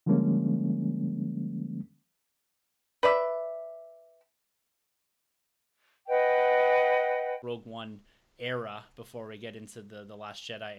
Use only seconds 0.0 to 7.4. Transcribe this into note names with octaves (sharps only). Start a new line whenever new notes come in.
D3 F3 G3 G#3 A#3 C#4
B4 D5 E5
B4 D#5 F#5 G5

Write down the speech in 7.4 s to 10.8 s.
Rogue One era before we get into the the Last Jedi